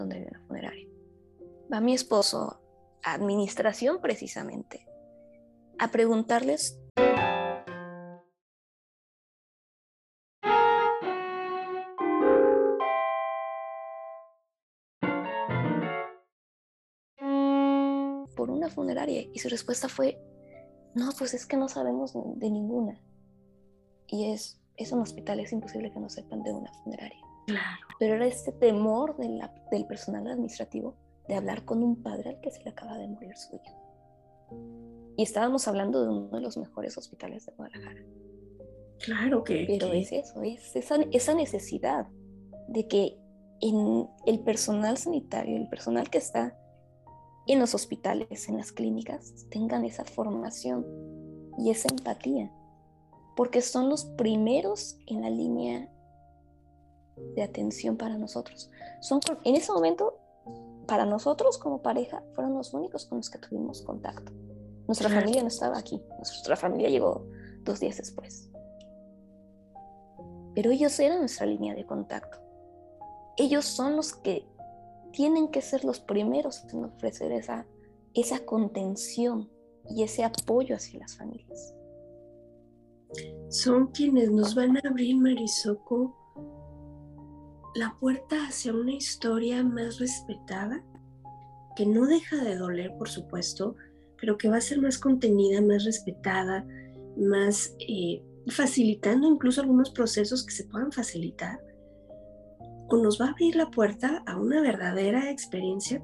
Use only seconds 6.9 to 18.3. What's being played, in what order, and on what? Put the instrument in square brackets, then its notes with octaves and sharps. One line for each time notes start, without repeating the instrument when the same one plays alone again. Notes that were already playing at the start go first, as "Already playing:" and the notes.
[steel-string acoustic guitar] A3 B3 C#4 F#4 A4 B4
F2 F3 G3 G#5 A5
F3
[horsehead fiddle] G#4 A#4
F#4
[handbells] D#4 F4 G4 G5 C6
C#4 G4 G#4 A#4 C5
E5 G5 C6
[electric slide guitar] F#3 D4 F4 B4 C#5 F5
A3 C#5 A#5
F2 B2 A3 B3 F4 B4
E3 F3 A3 A#3 D4 D#4
F#4 A4 C#5 F5 F#5
[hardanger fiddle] C#4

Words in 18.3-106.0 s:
por una funeraria y su respuesta fue, no, pues es que no sabemos de ninguna. Y es, es un hospital, es imposible que no sepan de una funeraria. Claro. Pero era este temor del personal administrativo de hablar con un padre al que se le acaba de morir su hijo. Y estábamos hablando de uno de los mejores hospitales de Guadalajara. Claro que. Pero es eso, es esa, esa necesidad de que en el personal sanitario, el personal que está en los hospitales, en las clínicas, tengan esa formación y esa empatía, porque son los primeros en la línea de atención para nosotros. Son, en ese momento, para nosotros como pareja, fueron los únicos con los que tuvimos contacto. Nuestra familia no estaba aquí, nuestra familia llegó dos días después. Pero ellos eran nuestra línea de contacto. Ellos son los que tienen que ser los primeros en ofrecer esa, esa contención y ese apoyo hacia las familias. Son quienes nos van a abrir, Marisoco, la puerta hacia una historia más respetada, que no deja de doler, por supuesto, pero que va a ser más contenida, más respetada, más eh, facilitando incluso algunos procesos que se puedan facilitar o nos va a abrir la puerta a una verdadera experiencia